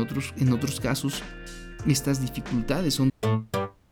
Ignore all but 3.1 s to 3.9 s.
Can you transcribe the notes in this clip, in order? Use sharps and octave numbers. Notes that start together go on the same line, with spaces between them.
A2 A3
G2 G3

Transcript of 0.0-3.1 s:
otros, en otros casos estas dificultades son